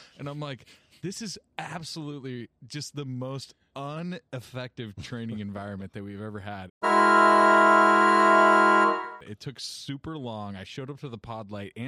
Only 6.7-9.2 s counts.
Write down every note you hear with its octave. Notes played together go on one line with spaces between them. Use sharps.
G#3 E4 F#4 A#4 E5 F6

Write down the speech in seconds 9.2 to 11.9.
It took super long. I showed up to the pod light. late.